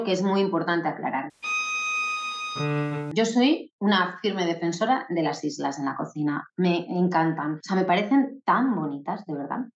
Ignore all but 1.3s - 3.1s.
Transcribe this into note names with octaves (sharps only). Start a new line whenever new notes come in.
D#6
D3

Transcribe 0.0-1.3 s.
que es muy importante aclarar.